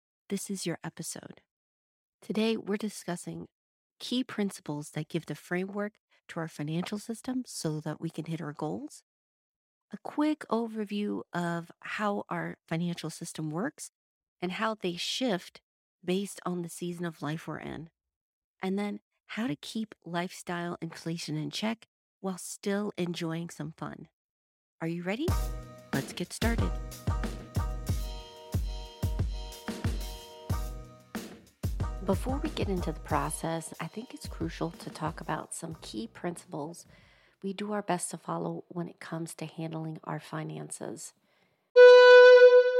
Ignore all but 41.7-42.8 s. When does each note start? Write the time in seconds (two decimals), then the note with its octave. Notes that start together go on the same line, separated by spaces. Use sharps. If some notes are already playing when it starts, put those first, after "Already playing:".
41.76 B4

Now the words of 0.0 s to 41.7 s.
this is your episode. Today, we're discussing key principles that give the framework to our financial system so that we can hit our goals, a quick overview of how our financial system works and how they shift based on the season of life we're in, and then how to keep lifestyle inflation in check while still enjoying some fun. Are you ready? Let's get started. Before we get into the process, I think it's crucial to talk about some key principles we do our best to follow when it comes to handling our finances.